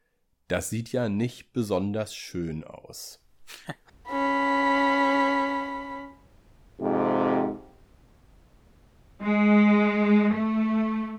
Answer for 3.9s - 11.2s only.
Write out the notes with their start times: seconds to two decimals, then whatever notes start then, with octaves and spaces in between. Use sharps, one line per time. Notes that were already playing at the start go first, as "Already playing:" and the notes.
4.10 C#4 B5
6.80 F2 G#2 C3
9.22 G#3
10.32 A3